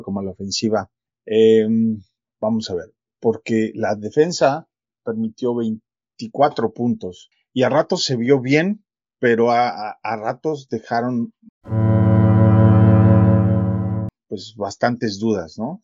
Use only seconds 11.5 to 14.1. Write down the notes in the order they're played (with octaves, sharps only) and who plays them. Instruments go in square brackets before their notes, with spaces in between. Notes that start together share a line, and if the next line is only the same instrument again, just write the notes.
[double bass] F#2 A2